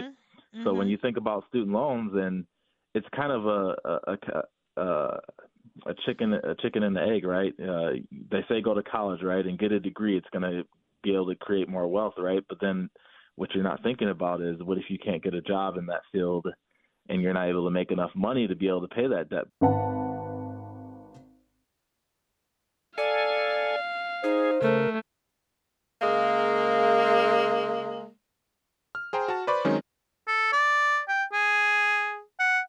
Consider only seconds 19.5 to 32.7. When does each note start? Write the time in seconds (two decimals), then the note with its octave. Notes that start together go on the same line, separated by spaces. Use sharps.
19.61 G#1 B4 F#5 A5
22.98 A4 D5 F5 G#5
24.24 D#4 G#4 C5
24.62 C#3 A3 A#4
26.01 C#3 G#3 A#3
28.95 F6
29.13 G#4 C5 G5 A#5
29.28 F#4 A5
29.47 B4 C5 D5 B5 C#6
29.65 D#3 F#3 G#3 C4 C#4 D#4
30.27 A4
30.52 D5
31.08 G5
31.33 G#4
32.40 F#5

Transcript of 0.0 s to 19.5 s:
Mm-hmm. So when you think about student loans, and it's kind of a, a, a, a a chicken a chicken and the egg, right? Uh, they say go to college, right, and get a degree. It's going to be able to create more wealth, right? But then what you're not thinking about is what if you can't get a job in that field and you're not able to make enough money to be able to pay that debt